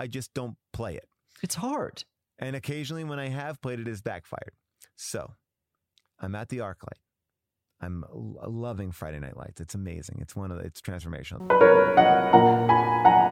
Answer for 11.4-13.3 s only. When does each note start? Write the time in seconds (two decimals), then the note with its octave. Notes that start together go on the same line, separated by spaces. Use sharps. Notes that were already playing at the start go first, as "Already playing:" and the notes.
Already playing: F#3
11.50 B4
11.61 A#4 C#5
11.97 D#5 F#5
12.33 A#2 A#3 F#5 A#5
12.69 G#5 B5
13.05 F#5 A#5